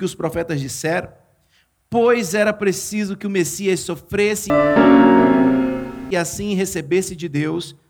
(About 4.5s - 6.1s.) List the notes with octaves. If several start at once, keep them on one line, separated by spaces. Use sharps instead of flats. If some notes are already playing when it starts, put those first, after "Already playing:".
Already playing: D3 D5 E5
F#3 A#3 C#4
C3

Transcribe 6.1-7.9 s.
e assim recebesse de Deus